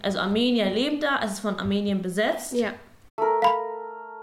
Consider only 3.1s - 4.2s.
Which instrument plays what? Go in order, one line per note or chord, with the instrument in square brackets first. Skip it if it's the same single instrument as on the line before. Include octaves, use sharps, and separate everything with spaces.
[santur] A3 A#4
[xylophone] F5 B5